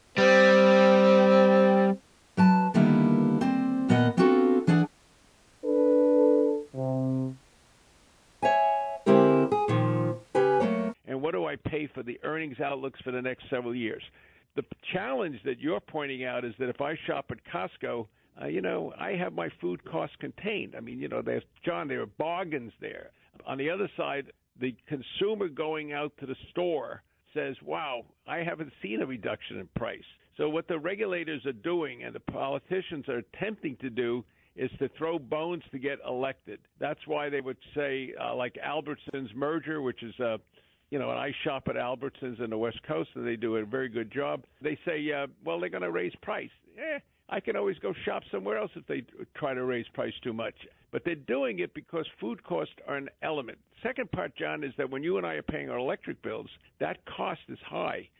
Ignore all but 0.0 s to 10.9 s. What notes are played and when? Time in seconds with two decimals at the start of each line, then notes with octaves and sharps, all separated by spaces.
0.18 G3 C4
2.37 F#3 B4 A5
2.74 D3 D#3 G3 A#3 B3 E4
3.41 C4 C5 D5
3.88 D#2 A#2 B3 A#4 D#5 F#5
4.17 B3 C4 D4 F4 F#4 A4
4.67 E3 D4 G#4 D5 F#5
5.64 D4 A4 B4
6.75 C3
8.42 C#5 E5 G#5
9.06 D3 G#3 C4 E4 G4 A#4
9.52 G#4
9.68 A#2 D#3 F3
10.35 C#3 C#4 G4 B4 G#5
10.60 F#3 A3 A#3 C#5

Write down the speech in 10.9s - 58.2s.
And what do I pay for the earnings outlooks for the next several years? The challenge that you're pointing out is that if I shop at Costco, uh, you know, I have my food costs contained. I mean, you know, there's John, there are bargains there. On the other side, the consumer going out to the store says, "Wow, I haven't seen a reduction in price." So what the regulators are doing and the politicians are attempting to do is to throw bones to get elected. That's why they would say, uh, like Albertsons merger, which is a uh, you know, and I shop at Albertsons in the West Coast, and they do a very good job. They say, uh, well, they're going to raise price. Eh, I can always go shop somewhere else if they try to raise price too much. But they're doing it because food costs are an element. Second part, John, is that when you and I are paying our electric bills, that cost is high.